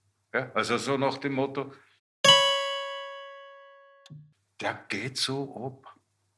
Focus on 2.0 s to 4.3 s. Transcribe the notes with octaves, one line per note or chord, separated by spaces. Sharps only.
C#5 B5